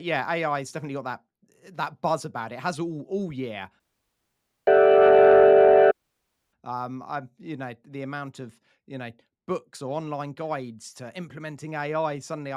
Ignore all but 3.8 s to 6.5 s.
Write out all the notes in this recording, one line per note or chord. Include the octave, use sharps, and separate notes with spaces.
G4 A4 D5 E5 F#5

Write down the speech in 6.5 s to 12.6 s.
Um, I you know the amount of you know books or online guides to implementing AI. Suddenly, yeah.